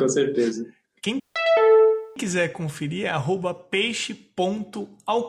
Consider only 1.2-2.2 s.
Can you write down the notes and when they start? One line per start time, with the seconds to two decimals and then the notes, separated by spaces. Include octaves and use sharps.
1.36 E5
1.46 E5
1.57 A4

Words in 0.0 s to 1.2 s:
com certeza. Quem